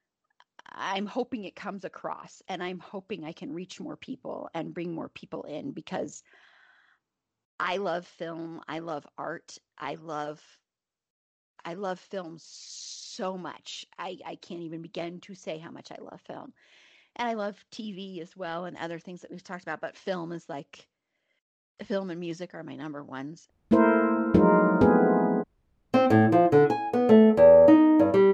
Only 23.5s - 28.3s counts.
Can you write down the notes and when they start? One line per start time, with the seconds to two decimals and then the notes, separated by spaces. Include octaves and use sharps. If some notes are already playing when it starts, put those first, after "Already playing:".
23.71 A3 A#3 E4 A#4 C5
24.34 F3 F#3 G#3 D#4 F4 A#4
24.81 A3 B3 C4 G#4 B4
25.94 C4
26.10 A2
26.32 F3
26.52 D3
26.70 G#5
26.93 B3
27.09 A3
27.37 E2
27.68 D#4
27.99 G2
28.14 G3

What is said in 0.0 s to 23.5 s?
I'm hoping it comes across and I'm hoping I can reach more people and bring more people in because I love film. I love art. I love I love film so much. I, I can't even begin to say how much I love film. And I love TV as well and other things that we've talked about, but film is like film and music are my number ones.